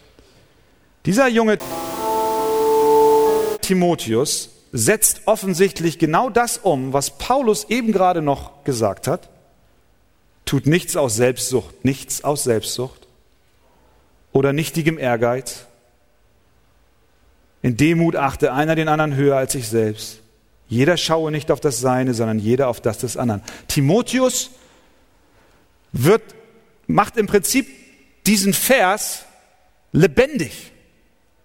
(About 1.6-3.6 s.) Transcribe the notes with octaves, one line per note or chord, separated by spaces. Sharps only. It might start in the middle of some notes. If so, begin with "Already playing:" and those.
Already playing: C3 F3 C#5
E3
A3
A3
D3 C5
D3
D3
F3
G#3 C#5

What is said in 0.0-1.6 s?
Dieser junge